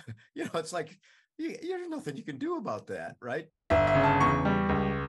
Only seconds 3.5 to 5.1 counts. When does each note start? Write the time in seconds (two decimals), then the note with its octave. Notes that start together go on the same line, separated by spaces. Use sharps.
3.70 G1 E5
3.87 E5
3.95 C#3
4.03 A5
4.20 E2 C#6
4.45 G3
4.69 C#2